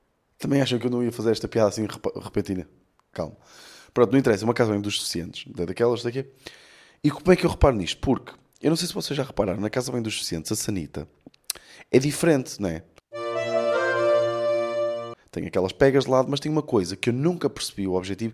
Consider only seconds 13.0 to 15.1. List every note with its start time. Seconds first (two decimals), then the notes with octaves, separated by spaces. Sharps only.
13.14 A#2 D5
13.35 E5
13.41 A#2
13.55 D5
13.68 A#2 A#4
13.75 C5
13.95 A#2 D5
14.22 A#2
14.49 A#2
14.77 A#2